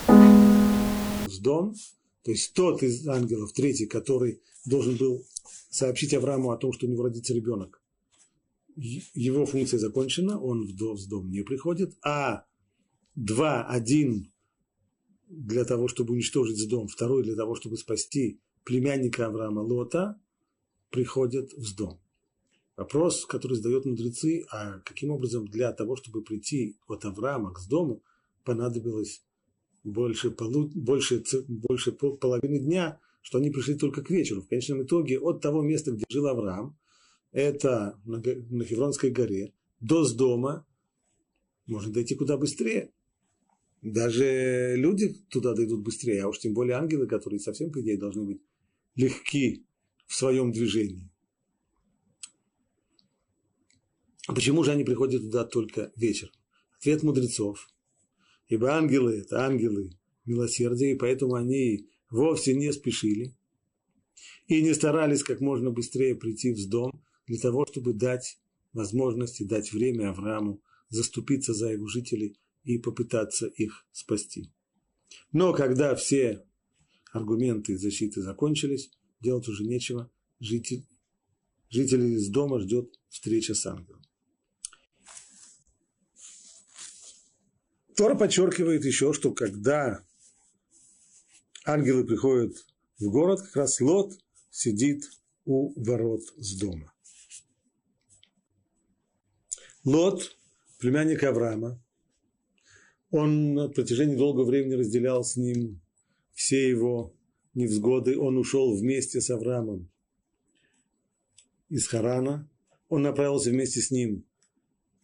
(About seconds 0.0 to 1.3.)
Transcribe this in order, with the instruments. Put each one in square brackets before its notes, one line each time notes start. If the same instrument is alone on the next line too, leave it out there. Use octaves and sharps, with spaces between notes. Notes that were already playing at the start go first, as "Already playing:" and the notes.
[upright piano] G#3 B3